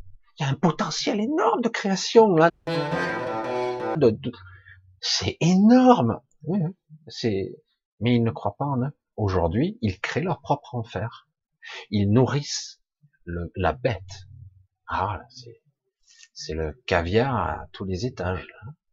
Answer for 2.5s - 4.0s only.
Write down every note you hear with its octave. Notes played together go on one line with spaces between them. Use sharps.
E3
D3
F2 F3
A2
B2
A2
B2
A2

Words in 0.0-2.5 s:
il y a un potentiel énorme de création là.